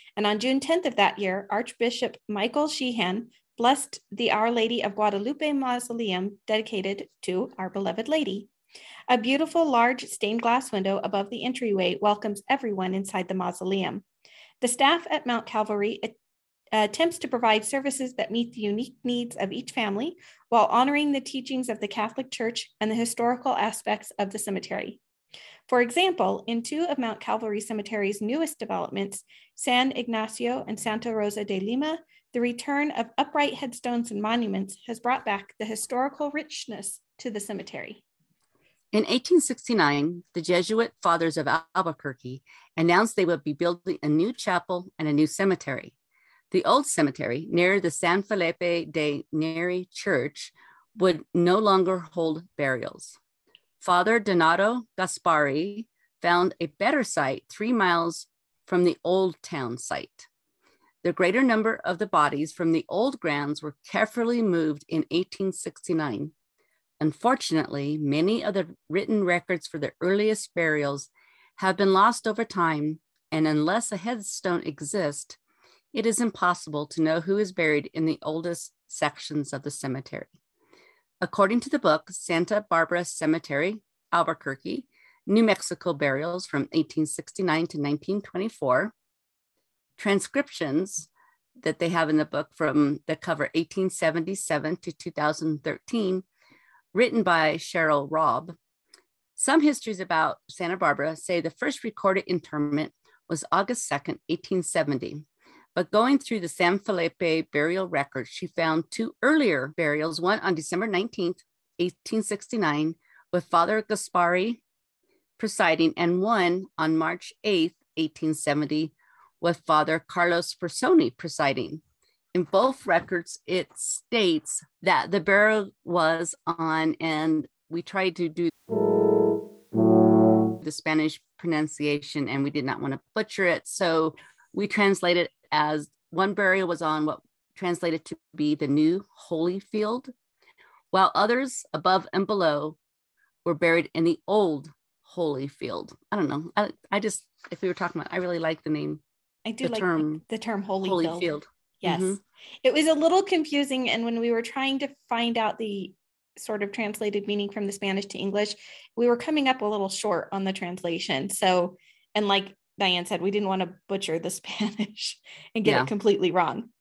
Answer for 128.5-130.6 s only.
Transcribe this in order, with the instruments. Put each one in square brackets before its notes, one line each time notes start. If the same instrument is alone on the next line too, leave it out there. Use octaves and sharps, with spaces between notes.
[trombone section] A2 F#3 G#3 E4 A4 A#4
A2 F#3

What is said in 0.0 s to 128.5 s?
and on June 10th of that year, Archbishop Michael Sheehan blessed the Our Lady of Guadalupe mausoleum dedicated to Our Beloved Lady. A beautiful large stained glass window above the entryway welcomes everyone inside the mausoleum. The staff at Mount Calvary attempts to provide services that meet the unique needs of each family while honoring the teachings of the Catholic Church and the historical aspects of the cemetery. For example, in two of Mount Calvary Cemetery's newest developments, San Ignacio and Santa Rosa de Lima, the return of upright headstones and monuments has brought back the historical richness to the cemetery. In 1869, the Jesuit fathers of Albuquerque announced they would be building a new chapel and a new cemetery. The old cemetery near the San Felipe de Neri church would no longer hold burials. Father Donato Gaspari found a better site three miles from the old town site. The greater number of the bodies from the old grounds were carefully moved in 1869. Unfortunately, many of the written records for the earliest burials have been lost over time, and unless a headstone exists, it is impossible to know who is buried in the oldest sections of the cemetery. According to the book Santa Barbara Cemetery, Albuquerque, New Mexico Burials from 1869 to 1924, transcriptions that they have in the book from that cover 1877 to 2013, written by Cheril Raub. Some histories about Santa Barbara say the first recorded interment was August 2nd, 1870. But going through the San Felipe burial records, she found two earlier burials, one on December 19th, 1869, with Father Gaspari presiding, and one on March 8th, 1870, with Father Carlos Personi presiding. In both records, it states that the burial was on, and we tried to do